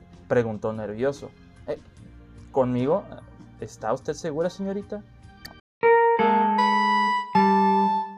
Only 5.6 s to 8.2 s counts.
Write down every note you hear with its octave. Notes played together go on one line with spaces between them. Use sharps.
A#4
G#3 A#3 A4
B5
G3 A5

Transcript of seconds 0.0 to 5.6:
preguntó nervioso. Eh, ¿Conmigo? ¿Está usted segura, señorita?